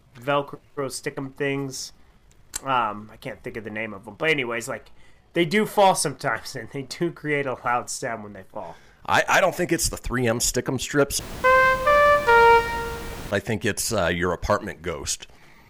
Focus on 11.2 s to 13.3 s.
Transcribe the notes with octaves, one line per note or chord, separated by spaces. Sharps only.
C5
D5
A#4